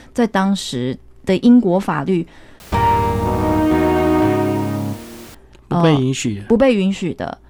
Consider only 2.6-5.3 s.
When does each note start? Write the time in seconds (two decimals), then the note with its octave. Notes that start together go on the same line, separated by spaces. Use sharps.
2.72 D1 G2 A#2 G3 A#3
3.23 B2 D#4
3.71 E2 F#4
4.22 G#2 C#3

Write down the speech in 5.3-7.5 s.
不被允许。不被允许的。